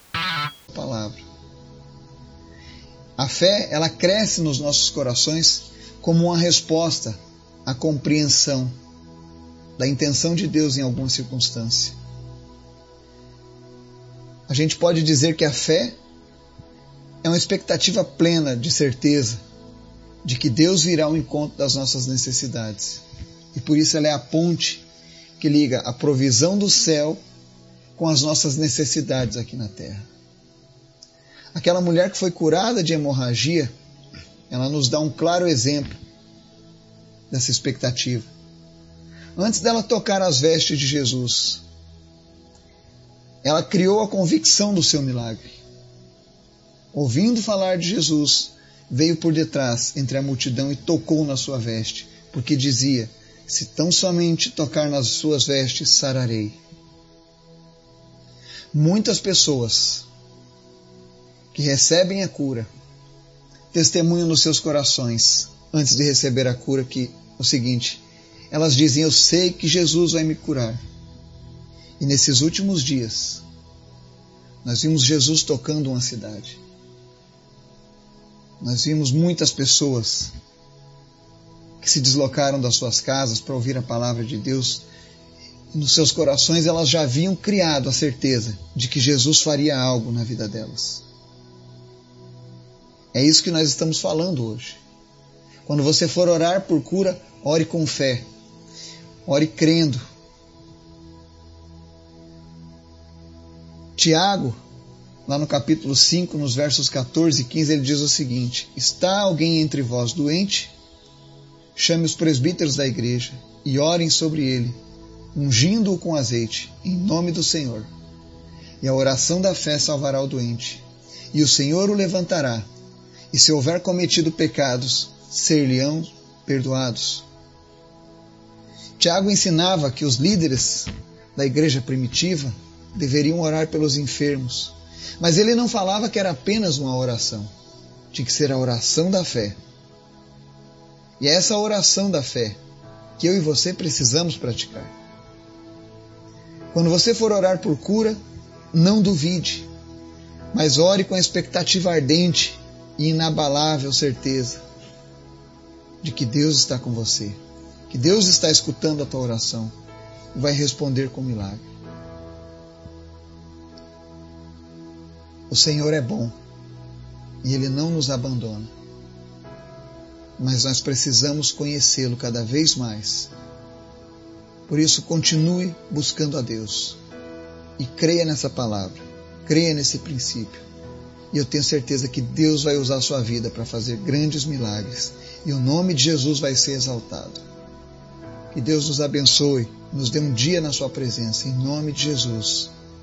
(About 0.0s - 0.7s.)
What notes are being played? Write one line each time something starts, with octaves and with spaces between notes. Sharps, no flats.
E3
F#3
E3
D3